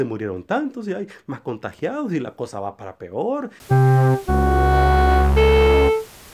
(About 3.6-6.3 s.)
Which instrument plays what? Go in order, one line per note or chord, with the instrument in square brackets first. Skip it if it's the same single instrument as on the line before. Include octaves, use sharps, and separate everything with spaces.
[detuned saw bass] C3 [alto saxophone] G4
[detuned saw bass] C#2 [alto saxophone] F#4
[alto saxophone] A4